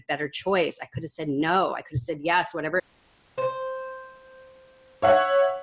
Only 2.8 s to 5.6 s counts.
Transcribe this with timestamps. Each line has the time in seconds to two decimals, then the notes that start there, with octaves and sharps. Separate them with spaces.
3.38 C5
5.02 C#5 E5 F#5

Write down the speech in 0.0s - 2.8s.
better choice. I could have said no. I could have said yes, whatever